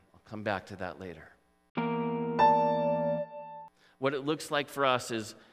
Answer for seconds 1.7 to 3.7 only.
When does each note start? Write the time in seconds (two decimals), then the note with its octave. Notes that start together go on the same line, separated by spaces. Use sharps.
1.77 E2 A#3 A#4
2.39 D5 A5